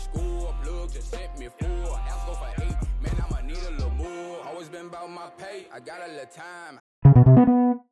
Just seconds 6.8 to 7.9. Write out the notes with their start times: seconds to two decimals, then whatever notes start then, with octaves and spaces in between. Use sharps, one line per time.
7.05 C#3
7.15 B2
7.26 C3
7.37 B3
7.47 B3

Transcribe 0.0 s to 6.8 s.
school. Plug just sent me four. Ask go for eight. Man, I'ma need a little. Always been about my pay. I got a little time.